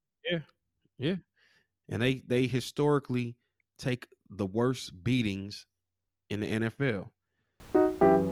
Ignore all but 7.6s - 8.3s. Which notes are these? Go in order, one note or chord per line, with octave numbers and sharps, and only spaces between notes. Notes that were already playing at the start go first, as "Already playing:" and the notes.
D#4 F#4
F#2 E3 E4 G4